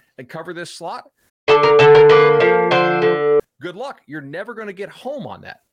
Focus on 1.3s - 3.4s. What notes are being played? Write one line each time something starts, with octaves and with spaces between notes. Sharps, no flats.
D3 A4
A#4
D3 A4
A#4
A#3 B4
F3
D3 C5
D3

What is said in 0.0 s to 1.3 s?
and cover this slot?